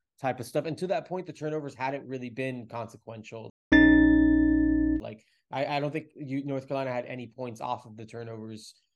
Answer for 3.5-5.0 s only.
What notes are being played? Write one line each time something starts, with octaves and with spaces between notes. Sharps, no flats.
A#1 C#4 D#4 A6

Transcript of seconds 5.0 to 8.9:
Like, I, I don't think you, North Carolina had any points off of the turnovers